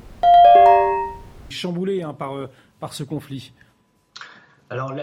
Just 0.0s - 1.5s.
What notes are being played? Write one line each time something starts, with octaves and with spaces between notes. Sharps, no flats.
F5
F5
D5
G4
A#5